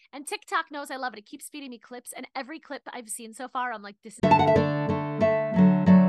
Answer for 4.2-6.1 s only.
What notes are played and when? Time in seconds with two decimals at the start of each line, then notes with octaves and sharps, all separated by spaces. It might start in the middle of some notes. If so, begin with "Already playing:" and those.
4.23 D3 A3 E5
4.31 A5
4.39 F#5
4.47 E5
4.56 D3 A3 D5
4.89 D3 A3
5.21 D3 A3 E5
5.54 D3 F#3 A3
5.86 D3 F#3 A3 D5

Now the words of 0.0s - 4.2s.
and TikTok knows I love it. It keeps feeding me clips, and every clip I've seen so far, I'm like, this